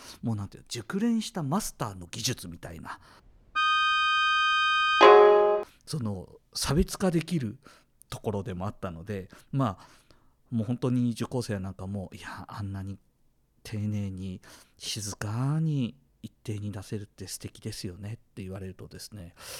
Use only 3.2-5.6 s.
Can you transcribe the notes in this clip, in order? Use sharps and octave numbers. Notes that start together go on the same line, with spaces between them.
D#6 G6
F#3 G#3 G#4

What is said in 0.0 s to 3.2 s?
もう何ていう熟練したマスターの技術みたいな